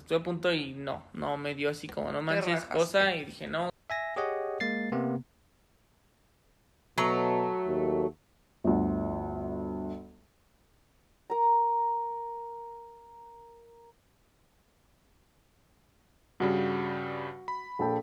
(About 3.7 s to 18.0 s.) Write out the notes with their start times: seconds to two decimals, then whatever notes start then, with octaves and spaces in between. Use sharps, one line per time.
3.90 E5 G#5 A#6
4.16 G4 G#4 C#5 D#5 F#5
4.60 G#3 A#3 A6 C7
4.92 C3 A#3 B3
6.98 B2 F#3 A3 A#5
7.67 D#2
8.64 G1 D2
11.30 A#4 A#5
16.40 G2 C#3 G3 F#4
17.48 B5
17.79 A#1 A4 G5